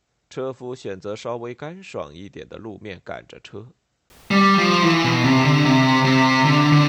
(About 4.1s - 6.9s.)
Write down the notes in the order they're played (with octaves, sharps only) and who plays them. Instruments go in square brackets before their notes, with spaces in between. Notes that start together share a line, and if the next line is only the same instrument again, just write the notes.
[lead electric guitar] G3
F3
E3
B2
C3
D3
C3
C3
D3
D3